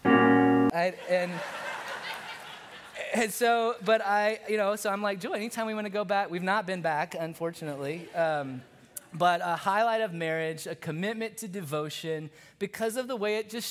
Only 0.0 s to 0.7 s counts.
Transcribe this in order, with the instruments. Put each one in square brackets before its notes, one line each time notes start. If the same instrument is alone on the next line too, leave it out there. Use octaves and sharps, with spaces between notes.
[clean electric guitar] A#2 G3 A#3 C#4 F#4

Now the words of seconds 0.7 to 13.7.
I, and, and so, but I, you know, so I'm like, Joy, anytime we want to go back, we've not been back, unfortunately. Um, but a highlight of marriage, a commitment to devotion, because of the way it just